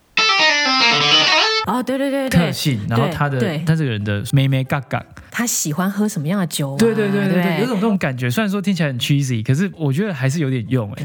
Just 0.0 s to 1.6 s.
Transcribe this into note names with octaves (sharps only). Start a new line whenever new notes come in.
A4
G4
D#4
D4
C4
A#3
D3
D3
D#3
D4
F#4
D#4
A4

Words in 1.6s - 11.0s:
哦，对对对对，特性，然后他的对他这个人的妹妹嘎嘎，他喜欢喝什么样的酒啊？对对对对有种这种感觉。虽然说听起来很 cheesy，可是我觉得还是有点用哎。